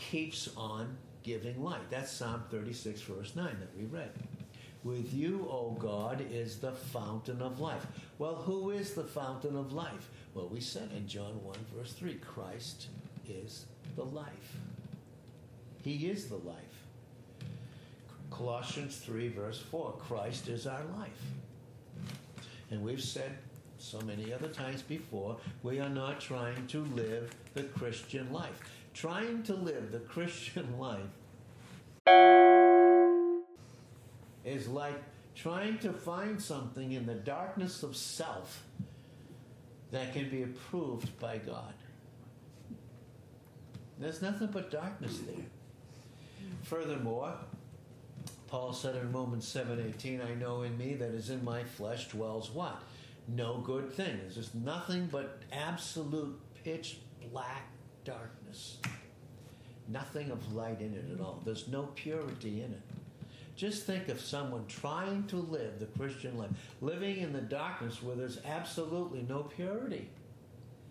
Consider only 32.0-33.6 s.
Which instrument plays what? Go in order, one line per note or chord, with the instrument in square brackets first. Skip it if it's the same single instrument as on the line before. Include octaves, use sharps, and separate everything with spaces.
[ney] F4 [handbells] C#5 E5 F#5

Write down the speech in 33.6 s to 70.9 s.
is like trying to find something in the darkness of self that can be approved by God. There's nothing but darkness there. Furthermore, Paul said in Romans 7:18, I know in me that is in my flesh dwells what? No good thing. There's just nothing but absolute pitch black darkness. Nothing of light in it at all. There's no purity in it. Just think of someone trying to live the Christian life, living in the darkness where there's absolutely no purity.